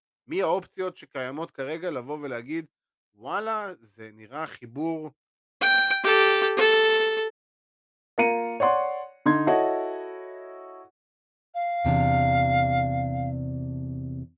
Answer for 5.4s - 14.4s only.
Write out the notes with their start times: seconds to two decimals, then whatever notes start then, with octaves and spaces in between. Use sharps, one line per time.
5.61 G5
6.03 G4 A4
6.57 A4
8.18 A#3 F4 A#5 C#7 D#7
8.60 C#5 D5 F#5 C6
9.26 D3 D#4 C6 G#6
9.47 E4 F#4 A4 C#5 D#5 F#5
11.54 F5
11.85 E2 C3 D4